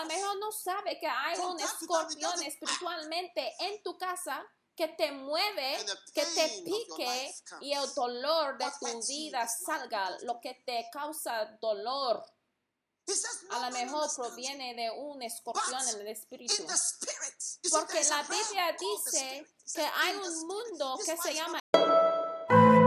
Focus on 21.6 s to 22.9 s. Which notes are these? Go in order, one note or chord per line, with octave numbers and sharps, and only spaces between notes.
E5
A2 E3 B4 C5 B5